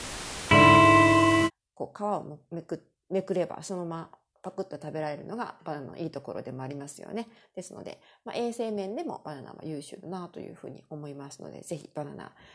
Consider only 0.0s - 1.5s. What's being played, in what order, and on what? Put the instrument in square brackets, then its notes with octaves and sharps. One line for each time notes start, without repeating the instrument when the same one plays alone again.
[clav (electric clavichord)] G#2 D3 [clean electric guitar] E4 [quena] C6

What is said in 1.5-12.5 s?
こう皮をめく、めくればそのままパクッと食べられるのがバナナのいいところでもありますよね。ですので、まあ、衛生面でもバナナは優秀だなというふうに思いますので、ぜひバナナ、